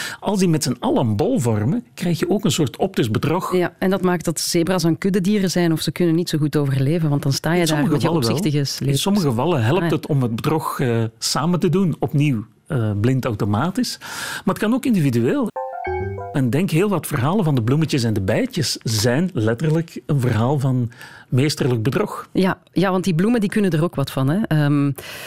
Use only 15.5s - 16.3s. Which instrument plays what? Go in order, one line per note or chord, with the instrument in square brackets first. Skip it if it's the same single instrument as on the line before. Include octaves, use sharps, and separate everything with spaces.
[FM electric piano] C5 G5 A5
F5 F#5
E2 F#4 G5 G#5 G6 C#7
G2 G4
B4 F5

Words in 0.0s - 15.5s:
Als die met z'n allen een bol vormen, krijg je ook een soort optisch bedrog. Ja, en dat maakt dat zebra's een kuddedieren zijn of ze kunnen niet zo goed overleven, want dan sta je daar met je sleep. In sommige gevallen helpt Ah, ja. het om het bedrog eh, samen te doen, opnieuw. eh, blind automatisch. Maar het kan ook individueel.